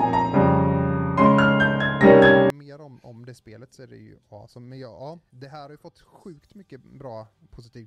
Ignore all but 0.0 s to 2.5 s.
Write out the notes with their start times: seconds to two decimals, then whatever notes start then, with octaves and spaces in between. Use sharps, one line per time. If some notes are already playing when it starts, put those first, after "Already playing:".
Already playing: A#2 F3 C4 G#5 A#5
0.13 A#5
0.33 F2 C#3 G3
1.17 C#3 G#3 C#4 C6
1.38 F6
1.60 G6
1.80 G#6
2.01 C3 D#3 G3 A#3 C#4 A#6
2.22 G#6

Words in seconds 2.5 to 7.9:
mer om, om det spelet så är det ju awesome. Men ja, ja, det här har ju fått sjukt mycket bra positiv